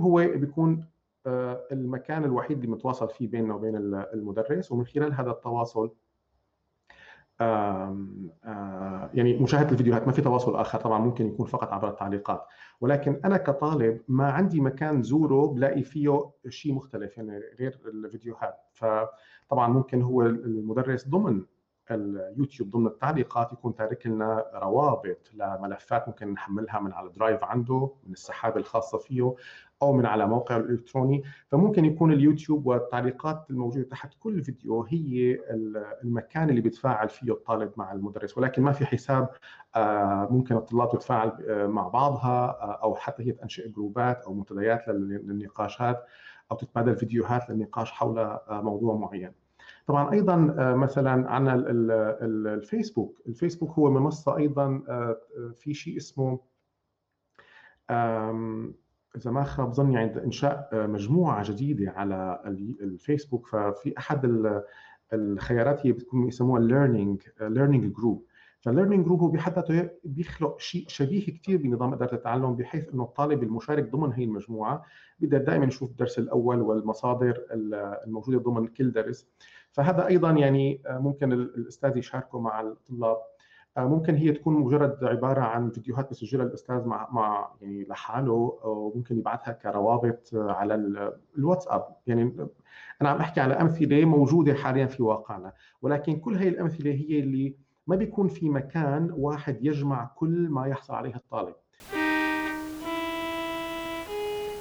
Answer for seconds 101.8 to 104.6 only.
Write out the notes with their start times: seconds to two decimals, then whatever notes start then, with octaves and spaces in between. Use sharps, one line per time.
101.90 D#4 G4
102.83 E4
104.08 G#4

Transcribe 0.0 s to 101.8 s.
هو بيكون آه، المكان الوحيد اللي متواصل فيه بيننا وبين المدرس ومن خلال هذا التواصل يعني مشاهدة الفيديوهات ما في تواصل آخر طبعا ممكن يكون فقط عبر التعليقات. ولكن أنا كطالب ما عندي مكان زوره بلاقي فيه شيء مختلف يعني غير الفيديوهات. فطبعا ممكن هو المدرس ضمن اليوتيوب ضمن التعليقات يكون تارك لنا روابط لملفات ممكن نحملها من على الدرايف عنده من السحابة الخاصة فيه أو من على موقعه الإلكتروني. فممكن يكون اليوتيوب والتعليقات الموجودة تحت كل فيديو هي المكان اللي بيتفاعل فيه الطالب مع المدرس. ولكن ما في حساب آه، ممكن الطلاب تتفاعل آه، مع بعضها آه، أو حتى هي تنشئ جروبات أو منتديات للنقاشات أو تتبادل فيديوهات للنقاش حول موضوع معين. طبعا أيضا آه، مثلا عندنا الفيسبوك. الفيسبوك هو منصة أيضا آه، في شيء اسمه إذا ما خاب ظني عند إنشاء آه، مجموعة جديدة على الفيسبوك. ففي أحد الخيارات هي بتكون يسموها learning learning group فال learning group هو بحد ذاته بيخلق شيء شبيه كثير بنظام إدارة التعلم بحيث إنه الطالب المشارك ضمن هي المجموعة بيقدر دائما يشوف الدرس الأول والمصادر الموجودة ضمن كل درس. فهذا أيضا يعني آه، ممكن الأستاذ يشاركه مع الطلاب. آه، ممكن هي تكون مجرد عبارة عن فيديوهات بيسجلها الأستاذ مع مع يعني لحاله وممكن يبعثها كروابط على الواتساب. يعني أنا عم أحكي على أمثلة موجودة حاليا في واقعنا. ولكن كل هي الأمثلة هي اللي ما بيكون في مكان واحد يجمع كل ما يحصل عليه الطالب.